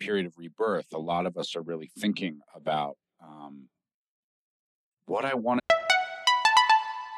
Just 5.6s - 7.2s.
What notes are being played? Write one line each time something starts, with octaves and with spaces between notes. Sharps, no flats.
E5
F#5
B5
A5
B5
A5